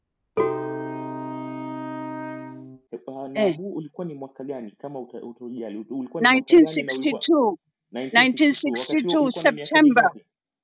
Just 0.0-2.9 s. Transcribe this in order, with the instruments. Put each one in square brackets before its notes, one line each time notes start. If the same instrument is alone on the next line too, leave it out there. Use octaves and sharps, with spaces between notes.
[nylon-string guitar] C3 [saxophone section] D#4 [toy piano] F#4 A4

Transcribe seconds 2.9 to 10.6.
uh, na eh. huu ulikuwa ni mwaka gani kama uta- utojali? Ulikuwa ni mwaka gani na ulikuwa 1962 1962? Wakati huo 1962 ulikuwa na miaka September mingapi?